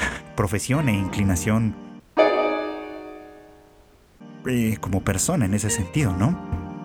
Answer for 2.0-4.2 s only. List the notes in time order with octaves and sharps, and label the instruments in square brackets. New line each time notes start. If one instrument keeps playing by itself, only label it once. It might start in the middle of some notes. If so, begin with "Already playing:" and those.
[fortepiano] D#4 F#4 G#4 D5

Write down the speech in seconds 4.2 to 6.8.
eh, como persona en ese sentido, ¿no?